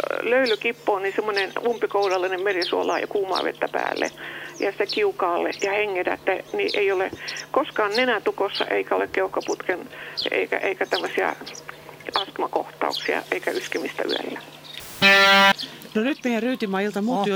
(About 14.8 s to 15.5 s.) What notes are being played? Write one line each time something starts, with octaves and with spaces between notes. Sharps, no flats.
G3